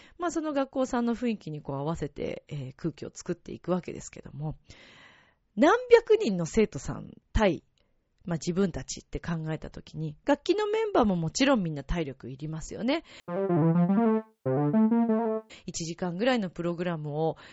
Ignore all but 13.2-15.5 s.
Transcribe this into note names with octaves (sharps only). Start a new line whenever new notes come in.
F3
G3
F3
D3
E3
F3
G3
A#3
A3
C3
D3
A3
A#3
A3
A#3
A3